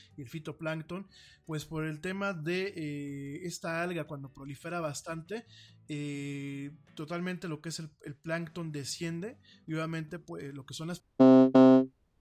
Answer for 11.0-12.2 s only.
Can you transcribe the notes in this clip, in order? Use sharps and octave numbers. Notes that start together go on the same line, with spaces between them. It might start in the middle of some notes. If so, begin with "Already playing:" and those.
C3
C3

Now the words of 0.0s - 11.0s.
y el fitoplancton, pues por el tema de eh, esta alga cuando prolifera bastante, totalmente lo que es el, el, plancton desciende y obviamente pues, lo que son las